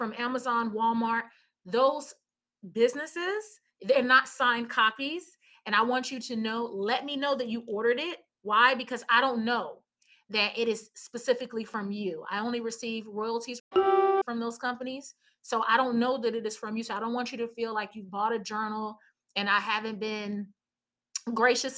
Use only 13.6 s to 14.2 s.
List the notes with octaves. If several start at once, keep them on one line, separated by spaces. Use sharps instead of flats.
F#4 G4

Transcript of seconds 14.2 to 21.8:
from those companies. So I don't know that it is from you. So I don't want you to feel like you bought a journal and I haven't been gracious